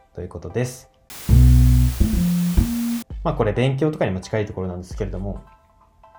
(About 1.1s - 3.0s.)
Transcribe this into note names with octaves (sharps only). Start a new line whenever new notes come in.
B1 B3
A3
E3 F3
A#3